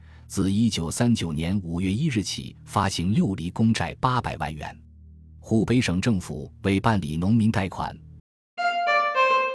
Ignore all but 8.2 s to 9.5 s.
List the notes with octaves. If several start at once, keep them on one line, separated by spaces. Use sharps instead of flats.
F5
D5
C5